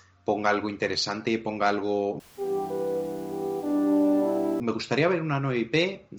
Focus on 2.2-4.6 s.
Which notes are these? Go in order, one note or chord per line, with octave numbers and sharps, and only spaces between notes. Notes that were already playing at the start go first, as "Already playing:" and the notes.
G2 E3 B3 G4
B4
G4
B2 G3 B3 D4
E4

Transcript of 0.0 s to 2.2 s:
ponga algo interesante, ponga algo.